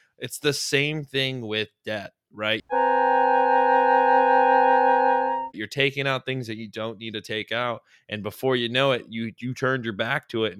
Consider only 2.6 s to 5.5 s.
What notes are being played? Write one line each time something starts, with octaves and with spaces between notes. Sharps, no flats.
C4 B4 G5 G#5 A#5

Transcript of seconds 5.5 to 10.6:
You're taking out things that you don't need to take out and before you know it, you you turned your back to it.